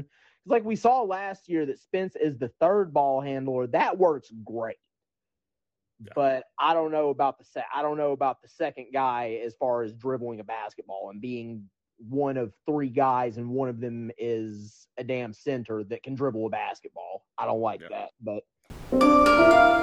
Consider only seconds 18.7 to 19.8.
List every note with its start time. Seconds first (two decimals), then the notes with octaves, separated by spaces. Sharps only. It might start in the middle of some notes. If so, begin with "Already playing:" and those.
18.92 C4
19.01 D4 D6
19.26 A#4
19.38 E4
19.51 F5